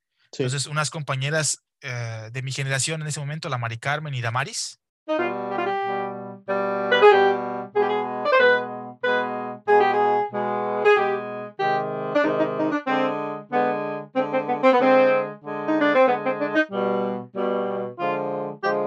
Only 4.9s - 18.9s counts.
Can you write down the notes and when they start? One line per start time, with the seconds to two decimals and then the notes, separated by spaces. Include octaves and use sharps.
5.09 D#4
5.19 B2 G3 F4
5.51 G4
5.58 F4
5.66 G4
5.84 B2 G3
6.48 B2 G3
6.92 B4
7.02 G#4
7.11 B2 G3 G4
7.75 B2 G#4
7.78 G#3 G4
7.89 G#4
8.25 D5
8.32 C5
8.39 B2 G#3 B4
9.03 B2 G#3 B4
9.68 B2 G#3 G#4
9.81 G4
9.94 G#4
10.31 B2 G#3
10.85 G#4
10.96 B2 G#3 G4
11.59 C3 D#3 G#3 G4
12.15 D4
12.24 C3 D#3 G#3 D#4
12.39 D#4
12.59 D#4
12.71 D4
12.87 D3 G#3 C4
13.51 D3 G#3 B3
14.16 D3 G#3 C4
14.32 C4
14.48 B3
14.63 C4
14.73 B3
14.79 D3 G#3 C4
15.44 D3 G#3
15.68 D#4
15.81 D4
15.95 C4
16.07 D3 G#3 B3
16.24 C4
16.39 D4
16.55 D#4
16.71 B2 G3
17.36 B2 G3
17.99 D3 F3 G#3 F4
18.64 D3 F3 G#3 G4